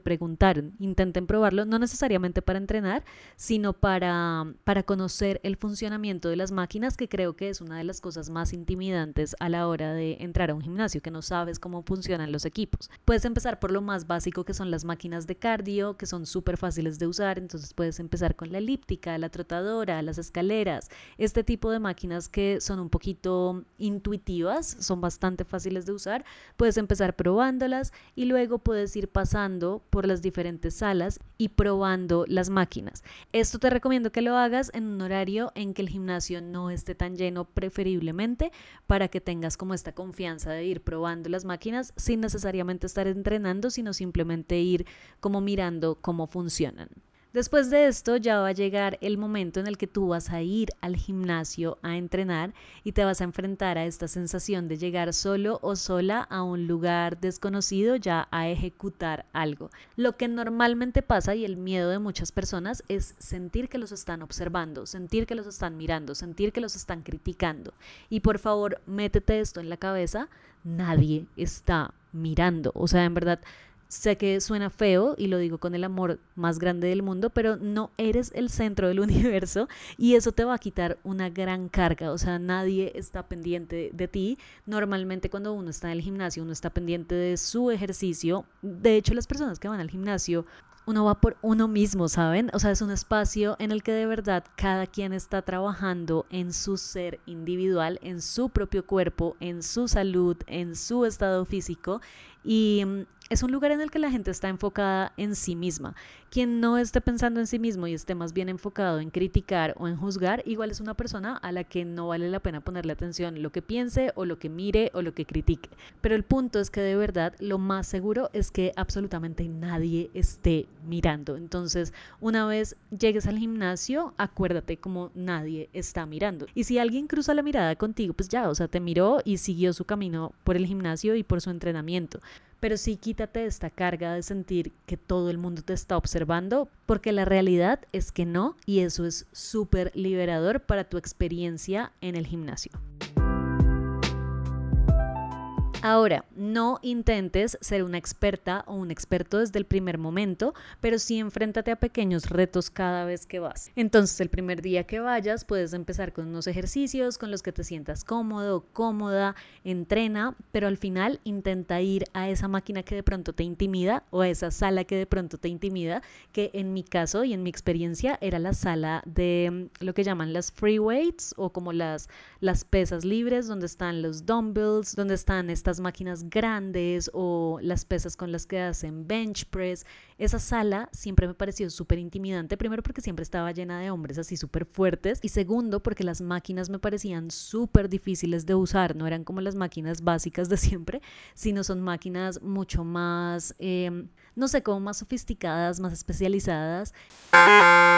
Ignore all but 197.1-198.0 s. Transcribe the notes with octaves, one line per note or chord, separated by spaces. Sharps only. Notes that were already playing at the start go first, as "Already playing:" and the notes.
F3
G#3
F3